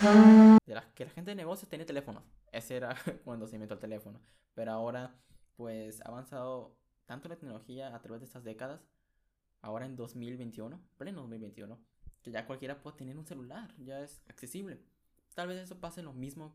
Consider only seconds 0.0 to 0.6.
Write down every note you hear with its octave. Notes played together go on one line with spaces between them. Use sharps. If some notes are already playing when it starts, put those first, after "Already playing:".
G#3
A3